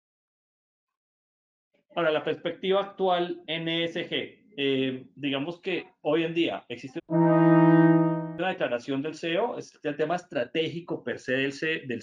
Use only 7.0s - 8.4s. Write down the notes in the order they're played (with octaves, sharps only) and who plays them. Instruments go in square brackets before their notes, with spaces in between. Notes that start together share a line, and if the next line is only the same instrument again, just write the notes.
[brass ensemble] E3 D#4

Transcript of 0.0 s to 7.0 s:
Ahora, la perspectiva actual en ESG. Eh, digamos que hoy en día existe